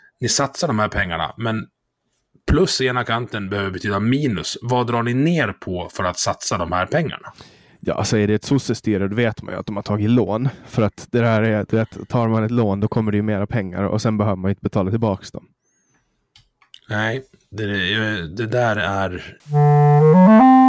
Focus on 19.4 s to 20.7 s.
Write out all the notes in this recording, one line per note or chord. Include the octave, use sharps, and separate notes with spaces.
D3
D#3
F#3
A3
C4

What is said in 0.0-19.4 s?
ni satsar de här pengarna, men plus i ena kanten behöver betyda minus. Vad drar ni ner på för att satsa de här pengarna? Ja, alltså är det ett sossestyre då vet man ju att de har tagit lån. För att det där är, du vet, tar man ett lån då kommer det ju mera pengar och sen behöver man ju inte betala tillbaka dem. Nej, det, det där är...